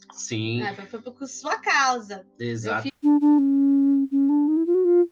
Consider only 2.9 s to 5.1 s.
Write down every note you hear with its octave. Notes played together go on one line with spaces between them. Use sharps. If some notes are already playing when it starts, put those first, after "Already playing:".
D4
D4
C#4
C#4
D4
D#4
E4
F4
F#4
F4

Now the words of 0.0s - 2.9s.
Sim, É, foi por sua causa. Eu exatamente.